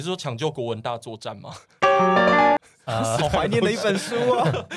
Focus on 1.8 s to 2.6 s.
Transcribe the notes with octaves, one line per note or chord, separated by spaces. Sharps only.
G4 C#5
F#3
A#3 D5
D5
D4
G#5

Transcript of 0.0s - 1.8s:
你是说抢救国文大作战吗？